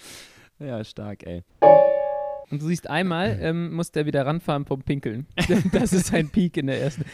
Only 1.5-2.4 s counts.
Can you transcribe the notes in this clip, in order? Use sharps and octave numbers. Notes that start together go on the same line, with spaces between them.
C#5 D5 G#5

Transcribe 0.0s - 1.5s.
Ja, stark, ey.